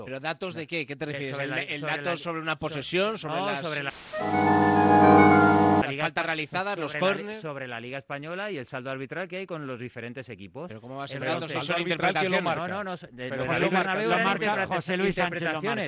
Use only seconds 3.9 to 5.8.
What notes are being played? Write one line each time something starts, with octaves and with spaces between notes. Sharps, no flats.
D#5
G2 D#3 G#3 B3 E5
F#5
A5
A5
G#5
G#5
G5
F#5
F5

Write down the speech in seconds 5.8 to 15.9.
las liga faltas realizadas, los sobre la- córneres? sobre la Liga Española y el saldo arbitral que hay con los diferentes equipos. Pero ¿cómo va a ser Entonces, datos? saldo Son arbitral, ¿quién lo interpretaciones. marca? No, no, no. De, Pero lo ¿quién de lo marca? Lo marca José Luis interpretaciones.